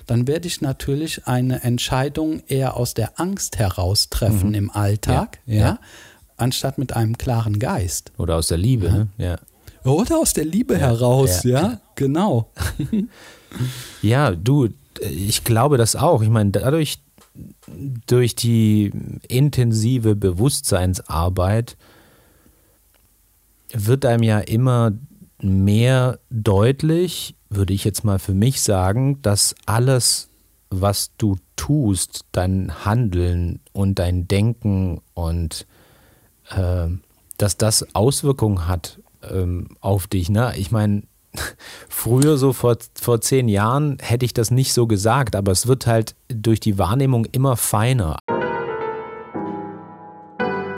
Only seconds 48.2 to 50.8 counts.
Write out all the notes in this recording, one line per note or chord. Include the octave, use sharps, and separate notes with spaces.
D2 C3 F3 G#3 A#4
B4
A#4
A4
A4
G#2 E3 G3
F#2 D3 G3 B4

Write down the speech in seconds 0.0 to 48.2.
dann werde ich natürlich eine Entscheidung eher aus der Angst heraus treffen mhm. im Alltag, ja, ja, anstatt mit einem klaren Geist. Oder aus der Liebe, ja. ne? Ja. Oder aus der Liebe ja, heraus, ja, ja, genau. ja, du, ich glaube das auch. Ich meine, dadurch, durch die intensive Bewusstseinsarbeit wird einem ja immer mehr deutlich, würde ich jetzt mal für mich sagen, dass alles, was du tust, dein Handeln und dein Denken und äh, dass das Auswirkungen hat ähm, auf dich. Ne? Ich meine, früher, so vor, vor zehn Jahren, hätte ich das nicht so gesagt, aber es wird halt durch die Wahrnehmung immer feiner.